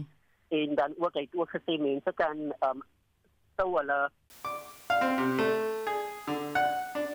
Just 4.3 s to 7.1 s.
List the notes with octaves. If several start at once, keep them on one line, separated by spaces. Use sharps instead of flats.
D6
F5
C4
C3
A3
G#4
D3
F#5
D4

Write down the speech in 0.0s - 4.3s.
Mm. En dan ook het ook gesê mense kan ehm um, sou hulle